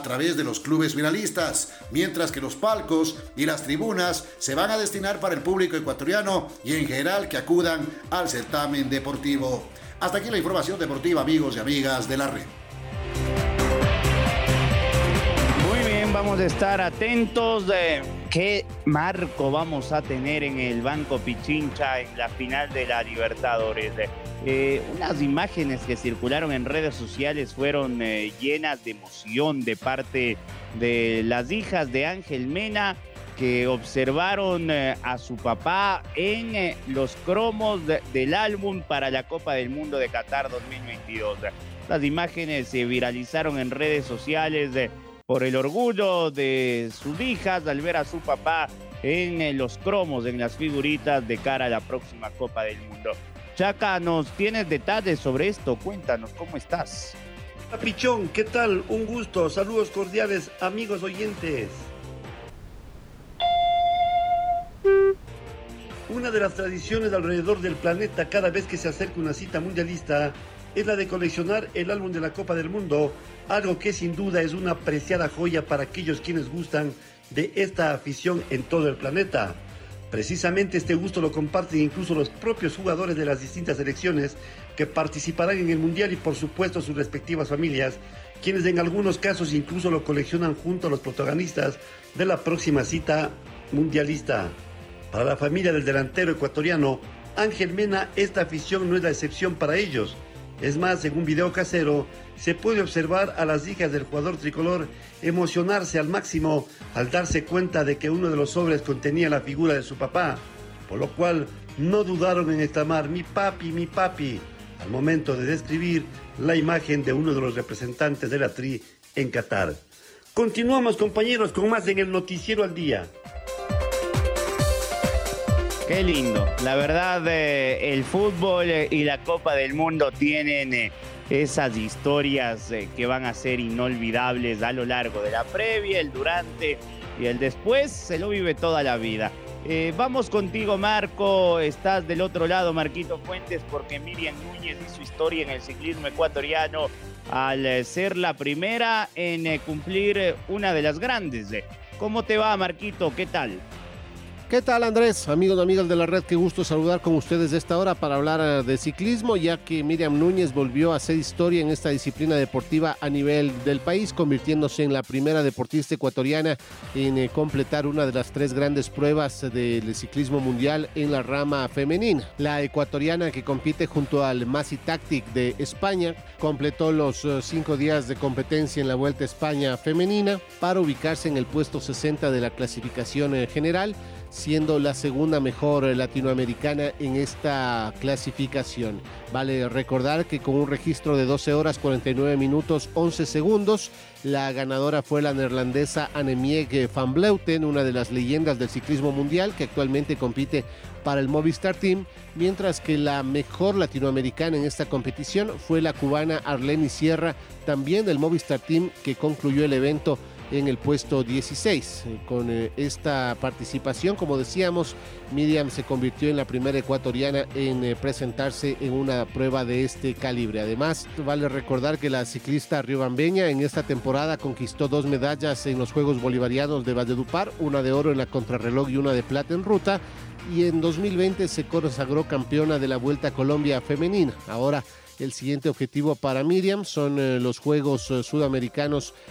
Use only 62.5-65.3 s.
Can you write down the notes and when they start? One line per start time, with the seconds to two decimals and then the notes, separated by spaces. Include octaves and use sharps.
63.42 F5
64.84 G4